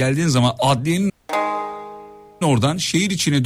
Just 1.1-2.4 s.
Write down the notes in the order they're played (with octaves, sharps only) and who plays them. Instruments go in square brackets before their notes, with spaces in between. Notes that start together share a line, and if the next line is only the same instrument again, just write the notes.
[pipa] D#3 G#3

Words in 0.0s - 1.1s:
geldiğin zaman adliyenin